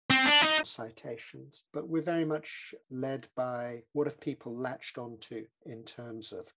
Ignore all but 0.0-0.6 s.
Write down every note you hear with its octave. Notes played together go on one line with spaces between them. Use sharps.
C4
D4
D#4